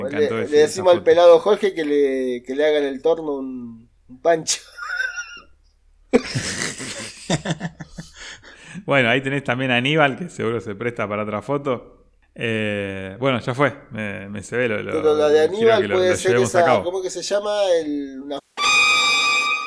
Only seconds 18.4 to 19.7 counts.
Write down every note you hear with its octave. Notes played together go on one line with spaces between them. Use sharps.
D6 D#6